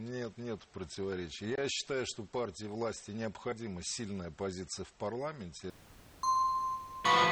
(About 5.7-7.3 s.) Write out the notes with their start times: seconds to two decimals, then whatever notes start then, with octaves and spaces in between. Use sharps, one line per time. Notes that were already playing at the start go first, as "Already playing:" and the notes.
6.23 C6
7.05 F3 B4 C#6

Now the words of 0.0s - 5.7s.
Нет, нет противоречий. Я считаю, что партии власти необходима сильная позиция в парламенте.